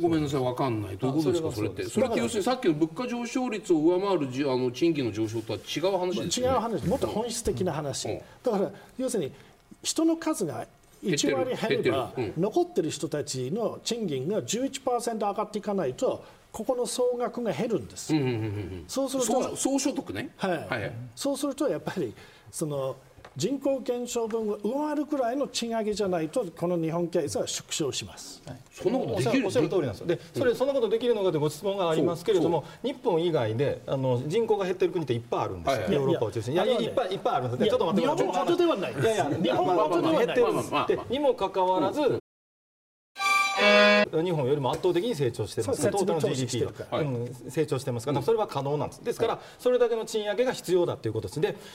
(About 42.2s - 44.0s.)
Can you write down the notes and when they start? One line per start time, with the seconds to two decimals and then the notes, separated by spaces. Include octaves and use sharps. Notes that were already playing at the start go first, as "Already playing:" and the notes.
43.17 G5 D6
43.56 G#3 B4